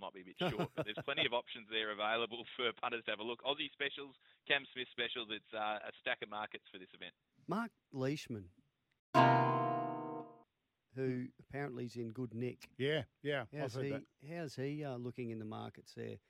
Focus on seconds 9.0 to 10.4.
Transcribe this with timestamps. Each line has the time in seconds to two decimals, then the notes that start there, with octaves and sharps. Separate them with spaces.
9.14 C3 D#3 A#3 B3 E4 F4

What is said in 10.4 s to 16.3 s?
who apparently is in good nick. Yeah, yeah, How's I've heard he? that. How's he uh, looking in the markets there?